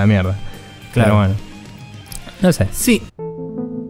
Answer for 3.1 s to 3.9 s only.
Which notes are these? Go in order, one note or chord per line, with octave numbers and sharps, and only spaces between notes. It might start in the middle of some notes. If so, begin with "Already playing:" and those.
E3 A4
E3 C4
A3
A2 B3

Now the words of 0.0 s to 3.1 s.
la mierda. Claro. Bueno. No sé. Sí,